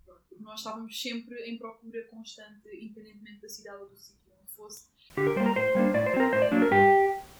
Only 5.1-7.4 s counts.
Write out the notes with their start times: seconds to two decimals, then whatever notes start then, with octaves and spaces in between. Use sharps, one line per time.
5.17 D3 G4
5.27 A#4
5.36 G3 A#3 C5
5.46 A#4
5.56 A2 C5
5.75 G3 A#3 D4
5.94 A2 D5
6.06 C5
6.13 F#3
6.16 C4 A#4
6.33 A2 C5
6.42 D5
6.52 F#3 A#3 D4
6.62 A#4
6.71 G2 G4